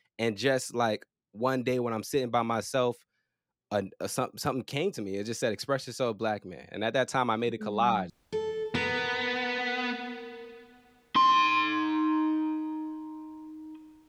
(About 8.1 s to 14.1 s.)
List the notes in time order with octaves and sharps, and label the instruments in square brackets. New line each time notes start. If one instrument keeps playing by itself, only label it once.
[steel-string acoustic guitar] A4
[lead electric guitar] B3 [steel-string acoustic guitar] A#4
[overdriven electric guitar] D#4 C6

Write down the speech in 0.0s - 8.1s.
and just like one day when I'm sitting by myself, a, a, something, something came to me. It just said, "Express yourself, black man." And at that time, I made a collage,